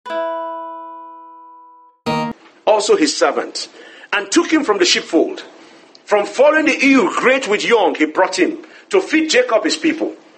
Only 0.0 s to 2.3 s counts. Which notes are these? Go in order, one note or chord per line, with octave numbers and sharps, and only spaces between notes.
E4 B4
D#3 A#3